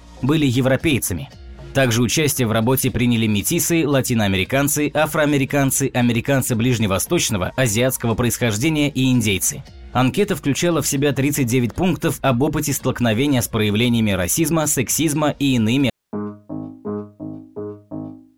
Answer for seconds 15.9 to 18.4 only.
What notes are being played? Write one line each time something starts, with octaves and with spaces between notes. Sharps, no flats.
G#2 G#3
G#1
G#2 G#3
G#1
G#2 G#3
G#1